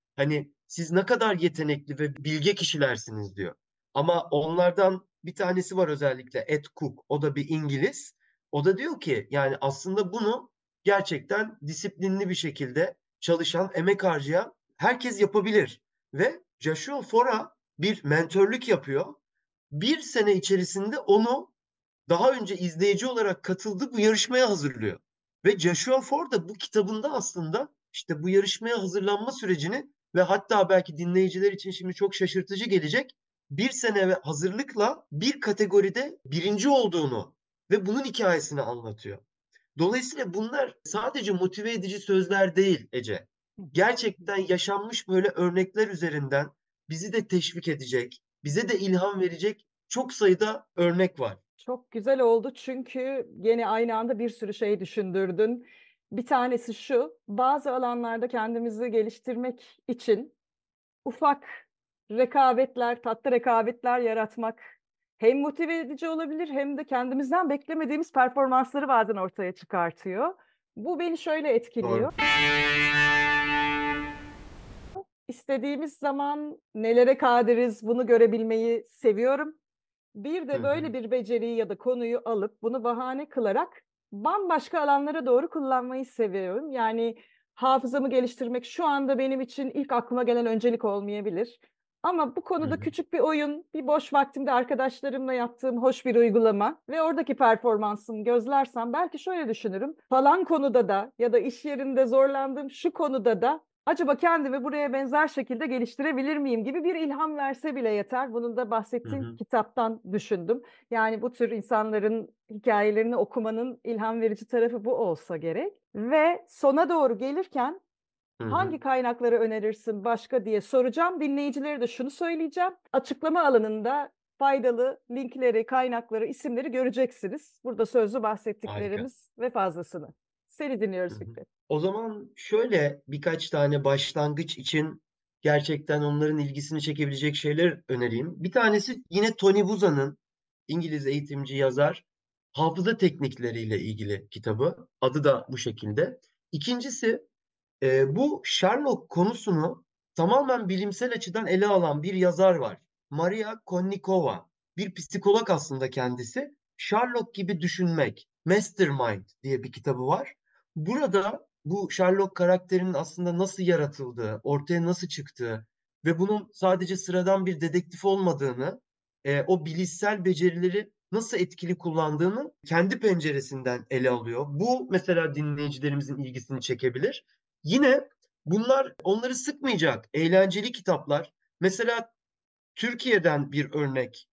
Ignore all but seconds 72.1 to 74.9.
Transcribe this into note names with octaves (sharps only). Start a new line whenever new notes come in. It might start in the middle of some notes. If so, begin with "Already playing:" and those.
D4 A4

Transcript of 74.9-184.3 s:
Doğru. İstediğimiz zaman nelere kadiriz bunu görebilmeyi seviyorum. Bir de böyle bir beceriyi ya da konuyu alıp bunu bahane kılarak bambaşka alanlara doğru kullanmayı seviyorum. Yani hafızamı geliştirmek şu anda benim için ilk aklıma gelen öncelik olmayabilir. Ama bu konuda hı. küçük bir oyun, bir boş vaktimde arkadaşlarımla yaptığım hoş bir uygulama ve oradaki performansımı gözlersem belki şöyle düşünürüm. Falan konuda da ya da iş yerinde zorlandığım şu konuda da acaba kendimi buraya benzer şekilde geliştirebilir miyim gibi bir ilham verse bile yeter. Bunun da bahsettiğim hı. kitaptan düşündüm. Yani bu tür insanların hikayelerini okumanın ilham verici tarafı bu olsa gerek. Ve sona doğru gelirken Hı hangi kaynakları önerirsin başka diye soracağım. Dinleyicilere de şunu söyleyeceğim. Açıklama alanında faydalı linkleri, kaynakları, isimleri göreceksiniz. Burada sözlü Harika. bahsettiklerimiz ve fazlasını. Seni dinliyoruz. Fikret. O zaman şöyle birkaç tane başlangıç için gerçekten onların ilgisini çekebilecek şeyler önereyim. Bir tanesi yine Tony Buzan'ın İngiliz eğitimci yazar hafıza teknikleriyle ilgili kitabı. Adı da bu şekilde. İkincisi e, bu Sherlock konusunu tamamen bilimsel açıdan ele alan bir yazar var. Maria Konnikova. Bir psikolog aslında kendisi. Sherlock gibi düşünmek. Mastermind diye bir kitabı var. Burada bu Sherlock karakterinin aslında nasıl yaratıldığı, ortaya nasıl çıktığı ve bunun sadece sıradan bir dedektif olmadığını, e, o bilişsel becerileri nasıl etkili kullandığını kendi penceresinden ele alıyor. Bu mesela dinleyicilerimizin ilgisini çekebilir. Yine bunlar onları sıkmayacak eğlenceli kitaplar. Mesela Türkiye'den bir örnek.